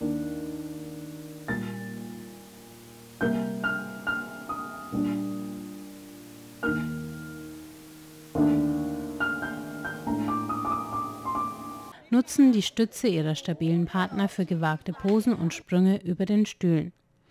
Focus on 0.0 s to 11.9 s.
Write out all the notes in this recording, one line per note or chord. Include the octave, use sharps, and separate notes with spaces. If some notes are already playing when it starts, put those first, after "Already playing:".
Already playing: D#2 D#3 A#3 D4
A#2 G3 A#3 A6
C3 G3 A#3 G6
F6
F6
D#6
A#2 G3 D4
D#2 D#3 A#3 F6
D#2 D3 A3 D4
F6
G6
G6
A2 A3 D4 A#5
D6
D#6
D6
D#6
D6
C6
D6